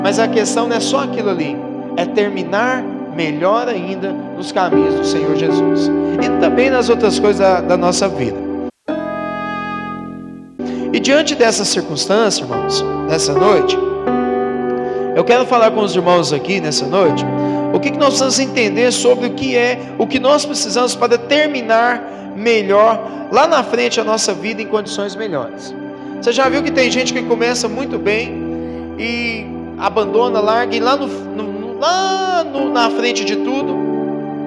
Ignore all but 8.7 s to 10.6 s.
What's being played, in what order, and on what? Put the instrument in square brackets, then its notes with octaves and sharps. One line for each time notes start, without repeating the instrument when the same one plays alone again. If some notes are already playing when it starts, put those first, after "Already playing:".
[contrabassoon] F1 [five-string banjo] D#4 E4 [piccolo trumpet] G#4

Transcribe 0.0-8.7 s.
Mas a questão não é só aquilo ali, é terminar melhor ainda nos caminhos do Senhor Jesus e também nas outras coisas da, da nossa vida.